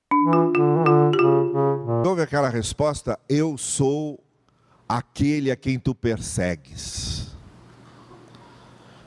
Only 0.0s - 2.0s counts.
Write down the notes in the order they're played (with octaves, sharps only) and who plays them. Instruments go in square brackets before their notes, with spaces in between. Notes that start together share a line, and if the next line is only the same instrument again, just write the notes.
[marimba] D4
[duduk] E3
[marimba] F4
[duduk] D3 [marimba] F4
[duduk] E3
[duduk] D3 [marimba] F4
[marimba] G4
[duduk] C#3 [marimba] F4
[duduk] C#3
A#2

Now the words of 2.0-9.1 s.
ouve aquela resposta, eu sou aquele a quem tu persegues.